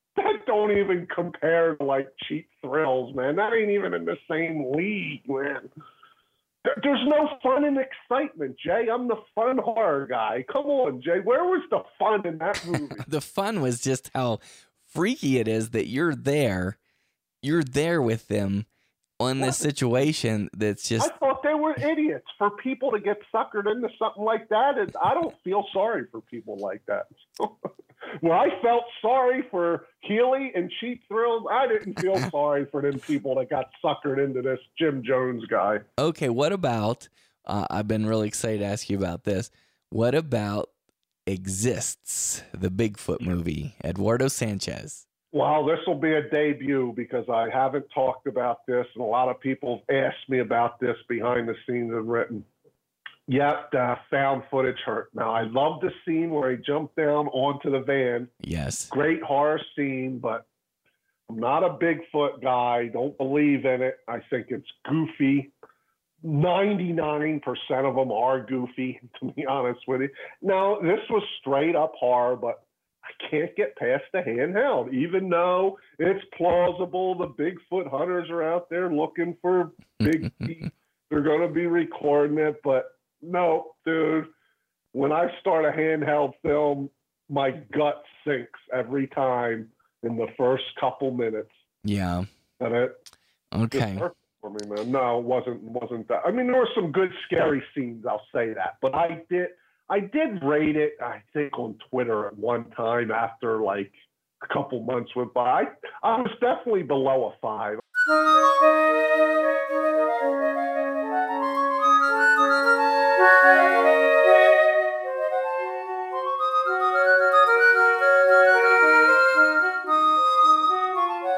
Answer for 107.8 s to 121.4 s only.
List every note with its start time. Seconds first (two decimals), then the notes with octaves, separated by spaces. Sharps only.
107.94 F#6
108.05 D#4 F6
108.23 D#6
108.33 C#5
108.42 C#6
108.59 D#4 D#5
108.86 A#4
109.13 D#4
109.40 C#5
109.67 D#4 C#5
109.81 D#5
109.94 A#4 D#5
110.07 F5
110.20 C#4 C#5
110.38 D#5
110.48 C#5
110.56 F5
110.74 C#4 D#5
110.92 D#5
111.01 A4
111.10 F#5
111.27 C#4 A#5
111.41 C6
111.54 C#5 C#6
111.68 C6
111.81 C#4 D#6
112.00 F6
112.08 A4
112.17 F#6
112.36 C#4 D#6
112.48 F6
112.62 A#4 F6
112.76 A5
112.89 C#5
113.16 F#4
113.42 C#4 F#5
113.52 D#5
113.56 F5
113.70 A#4 F5
113.83 D#5
113.97 C#5
114.24 F#4
114.50 F#4
114.77 F#4
115.04 C5
115.17 D#5
115.30 C5 F#5
115.44 A5
115.58 F#4
115.85 F#4
116.11 C5 C6
116.25 C#6
116.38 C5 D#6
116.52 D#6
116.65 F#4 F6
116.79 D#6
116.92 C#5 F6
117.05 F#6
117.19 F#4 F6
117.32 D#6
117.46 A#4 F6
117.59 F#6
117.73 F#4 F6
117.99 C#5 F6
118.27 F#4 F6
118.45 F#6
118.53 A#4
118.62 F6
118.81 D#4
119.06 C5
119.34 D#4
119.61 F#4
119.87 D#4 D#6
120.14 C5
120.42 D#4
120.68 F#4
120.95 F4 C#6
121.08 A5
121.21 C#5 F#5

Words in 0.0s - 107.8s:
that don't even compare to like cheap thrills, man. That ain't even in the same league, man. There's no fun and excitement, Jay. I'm the fun horror guy. Come on, Jay. Where was the fun in that movie? the fun was just how freaky it is that you're there, you're there with them on this situation that's just I thought they were idiots for people to get suckered into something like that. And I don't feel sorry for people like that. Well, I felt sorry for Healy and Cheap Thrills. I didn't feel sorry for them people that got suckered into this Jim Jones guy. okay. What about? Uh, I've been really excited to ask you about this. What about Exists, the Bigfoot movie? Eduardo Sanchez. Well, this will be a debut because I haven't talked about this, and a lot of people have asked me about this behind the scenes and written. Yep, the uh, found footage hurt. Now, I love the scene where he jumped down onto the van. Yes. Great horror scene, but I'm not a Bigfoot guy. Don't believe in it. I think it's goofy. 99% of them are goofy, to be honest with you. Now, this was straight up horror, but I can't get past the handheld, even though it's plausible. The Bigfoot hunters are out there looking for big feet. They're going to be recording it, but no, dude. When I start a handheld film, my gut sinks every time in the first couple minutes, Yeah. and it Okay. for me, man. No, it wasn't wasn't that. I mean, there were some good scary scenes. I'll say that, but I did I did rate it. I think on Twitter at one time after like a couple months went by. I, I was definitely below a five.